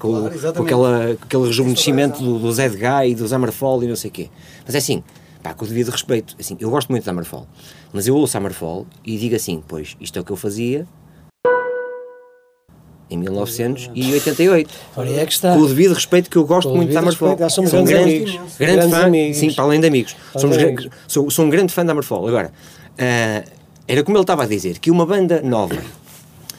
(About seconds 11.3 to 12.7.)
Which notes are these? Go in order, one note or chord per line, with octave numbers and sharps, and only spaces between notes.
B4